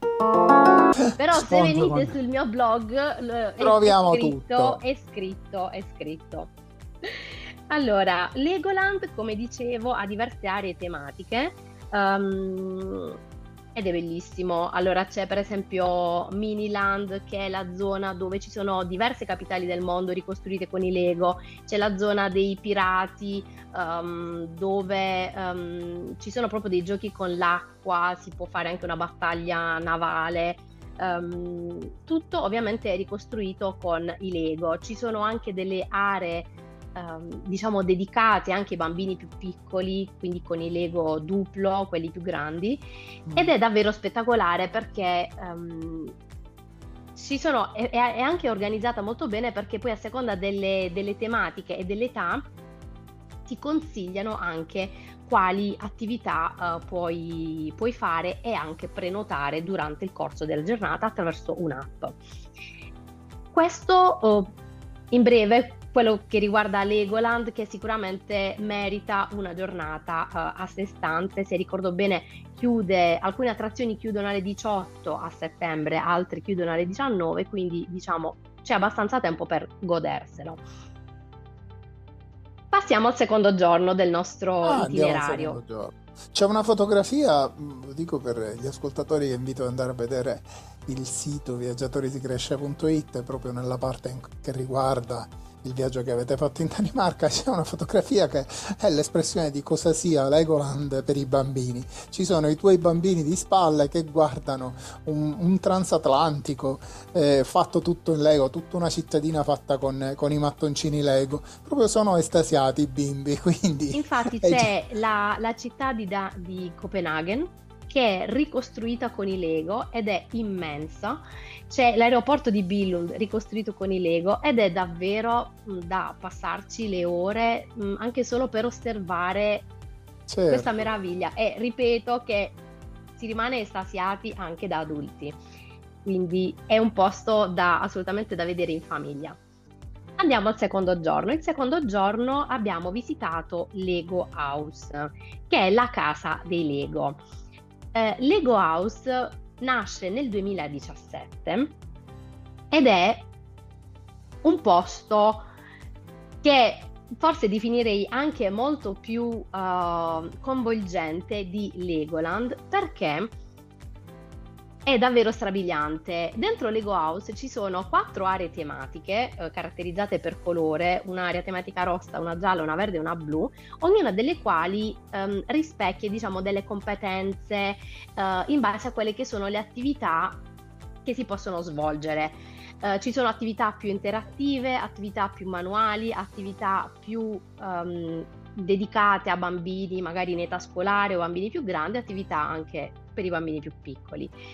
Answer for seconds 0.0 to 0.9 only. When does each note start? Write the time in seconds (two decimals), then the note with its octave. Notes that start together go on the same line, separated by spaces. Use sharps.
0.02 A#4
0.20 A3
0.34 F3
0.49 C#4
0.65 F#4
0.78 E4